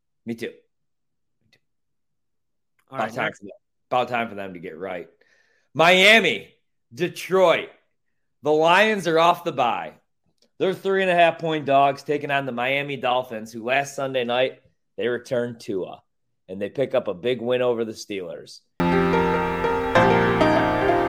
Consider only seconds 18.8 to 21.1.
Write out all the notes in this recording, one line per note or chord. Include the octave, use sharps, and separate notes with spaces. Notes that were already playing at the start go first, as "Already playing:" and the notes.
Already playing: F2 F3
G4
A#4
A#4
A#4
C2 A#2 F3 C5
G4
A#4
G4
D#4
D#4
G4
F4